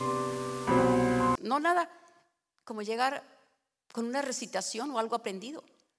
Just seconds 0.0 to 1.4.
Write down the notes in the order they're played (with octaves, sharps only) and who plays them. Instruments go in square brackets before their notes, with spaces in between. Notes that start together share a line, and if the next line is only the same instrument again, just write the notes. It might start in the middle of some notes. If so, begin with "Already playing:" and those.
Already playing: [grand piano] C3 B3 D4 C6 D6
C2 B2 F#3 C4 B5
C6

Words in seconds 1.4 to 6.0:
No nada como llegar con una recitación o algo aprendido,